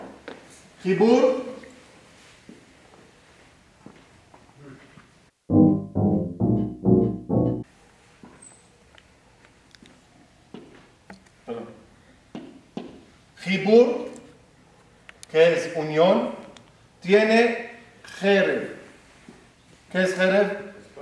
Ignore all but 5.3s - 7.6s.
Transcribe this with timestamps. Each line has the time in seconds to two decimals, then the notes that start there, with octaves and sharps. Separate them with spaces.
5.50 G#1 E2 G#2 D#3 G3
5.95 G#1 F2 G#2 D#3 G3
6.40 B1 A#2 F3 G#3
6.84 B1 F#2 A#2 F3 G#3
7.29 B1 F2 B2 F#3 A3 C#4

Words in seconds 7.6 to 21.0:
perdón. Jibur, que es unión, tiene jereb. ¿Qué es jereb?